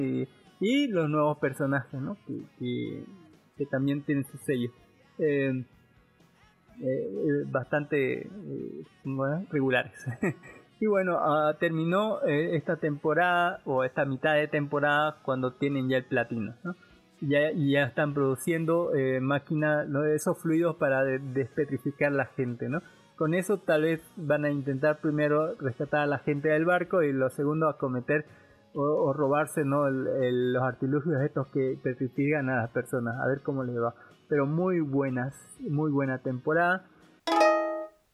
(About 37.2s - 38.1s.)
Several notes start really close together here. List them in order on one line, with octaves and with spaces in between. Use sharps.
E4 G#4 A4 D#5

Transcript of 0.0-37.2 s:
Y, y los nuevos personajes, ¿no? Que, que, que también tienen su sello. Eh, eh, eh, bastante eh, bueno, regulares. y bueno, ah, terminó eh, esta temporada o esta mitad de temporada cuando tienen ya el platino. ¿no? Ya, ya están produciendo eh, máquinas, ¿no? esos fluidos para de- despetrificar la gente. ¿no? Con eso tal vez van a intentar primero rescatar a la gente del barco y lo segundo acometer o, o robarse ¿no? El- el- los artilugios estos que petrifican a las personas. A ver cómo les va. Pero muy buenas, muy buena temporada.